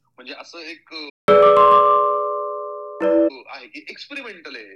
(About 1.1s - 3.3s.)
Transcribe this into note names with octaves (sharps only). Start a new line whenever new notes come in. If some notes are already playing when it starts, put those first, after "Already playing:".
G#4 B4 D5 E6
D6
C6
D6
E4 B4 D5